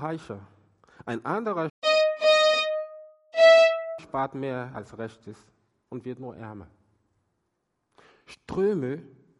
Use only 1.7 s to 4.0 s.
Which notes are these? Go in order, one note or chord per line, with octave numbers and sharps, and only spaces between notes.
D#5
D#5
E5